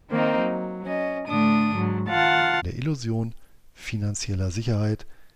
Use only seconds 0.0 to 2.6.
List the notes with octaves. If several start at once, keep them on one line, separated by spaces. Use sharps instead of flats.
D#3 A#3 C4 D#4
F#3
C#4 D#5
A2 D3 A3 D4 D#6
G#2 F#3
D#3 F4 F5 F#5 A5 A6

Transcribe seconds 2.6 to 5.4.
der Illusion finanzieller Sicherheit